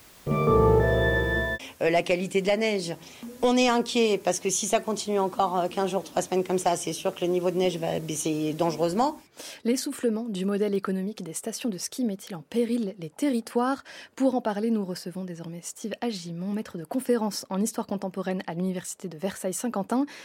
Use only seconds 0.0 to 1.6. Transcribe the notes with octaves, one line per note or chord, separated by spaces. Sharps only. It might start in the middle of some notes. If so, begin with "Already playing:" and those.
D#2 D3 A3 D6
C2 A#2 E3 F3 A#3 A4
F3 A3 E4 A6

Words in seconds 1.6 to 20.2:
la qualité de la neige. On est inquiet parce que si ça continue encore 15 jours, 3 semaines comme ça, c'est sûr que le niveau de neige va baisser dangereusement. L'essoufflement du modèle économique des stations de ski met-il en péril les territoires? Pour en parler, nous recevons désormais Steve Agimon, maître de conférence en histoire contemporaine à l'Université de Versailles-Saint-Quentin.